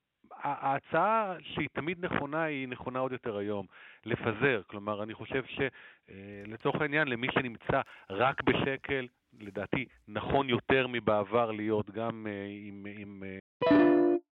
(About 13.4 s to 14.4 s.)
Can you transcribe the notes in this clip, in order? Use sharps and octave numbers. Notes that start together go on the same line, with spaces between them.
D4 F4 G4 B4 E5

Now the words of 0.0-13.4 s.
ההצעה שהיא תמיד נכונה, היא נכונה עוד יותר היום. לפזר, כלומר, אני חושב שלצורך העניין, למי שנמצא רק בשקל, לדעתי נכון יותר מבעבר להיות גם uh, עם, עם